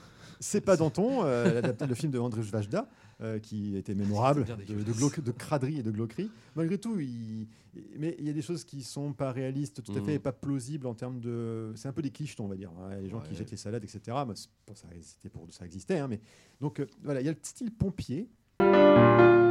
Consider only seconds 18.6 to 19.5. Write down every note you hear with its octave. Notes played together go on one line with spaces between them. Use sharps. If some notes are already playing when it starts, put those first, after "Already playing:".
Already playing: G3 F4
D4
A#2
F4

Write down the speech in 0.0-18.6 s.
C'est pas Danton, euh, le film de Andrzej Vajda, euh, qui était mémorable, de, de, de craderie et de glauquerie. Malgré tout, il, mais il y a des choses qui sont pas réalistes, tout à fait, et pas plausibles en termes de. C'est un peu des clichés, on va dire. hein. Les gens qui jettent les salades, etc. Ça, pour ça existait, hein, mais donc euh, voilà, il y a le style pompier